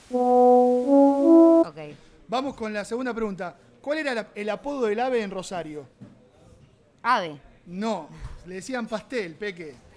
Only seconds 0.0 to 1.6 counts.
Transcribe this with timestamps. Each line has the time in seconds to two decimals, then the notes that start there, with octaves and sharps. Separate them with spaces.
0.13 B3
0.86 C#4
1.22 E4